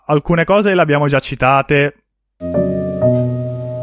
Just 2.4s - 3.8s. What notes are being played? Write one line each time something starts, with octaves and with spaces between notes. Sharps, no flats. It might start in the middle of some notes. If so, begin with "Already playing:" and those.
Already playing: F2 D#5
C#3 F#3 D5
B2 D#5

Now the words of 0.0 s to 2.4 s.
Alcune cose le abbiamo già citate,